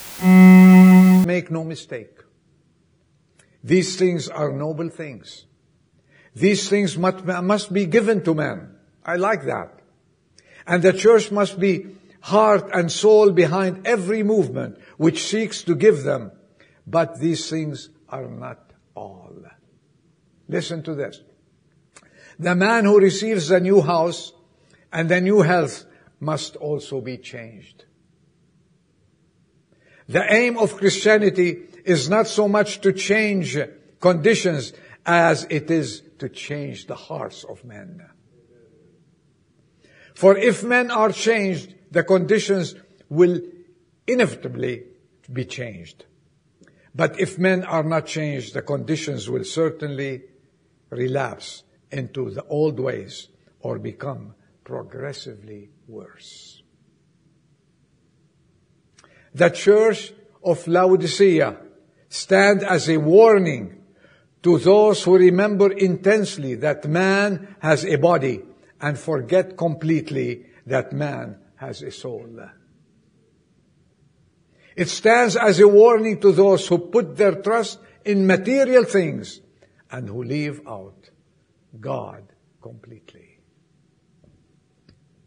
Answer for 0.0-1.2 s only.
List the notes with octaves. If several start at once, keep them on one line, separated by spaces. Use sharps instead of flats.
F#3